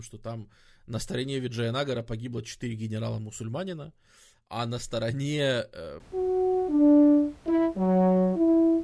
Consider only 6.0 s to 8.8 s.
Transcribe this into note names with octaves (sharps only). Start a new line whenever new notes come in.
F#4
D4
E4
F#3
E4